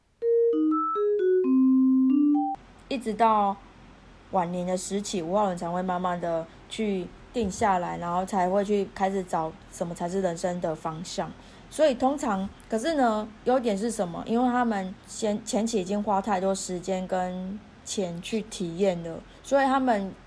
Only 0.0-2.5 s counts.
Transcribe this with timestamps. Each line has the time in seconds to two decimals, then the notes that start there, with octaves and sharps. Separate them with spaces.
0.22 A#4
0.53 D#4
0.71 E6
0.95 G#4
1.19 F#4
1.44 C4
2.10 D4
2.35 G5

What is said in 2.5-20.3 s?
一直到晚年的时期，五号人才会慢慢的去。定下来，然后才会去开始找什么才是人生的方向。所以通常，可是呢，优点是什么？因为他们先前期已经花太多时间跟钱去体验了，所以他们